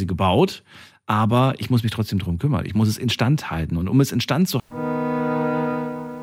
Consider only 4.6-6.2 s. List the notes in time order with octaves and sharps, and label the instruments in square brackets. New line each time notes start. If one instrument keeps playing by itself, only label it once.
[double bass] D#3 B3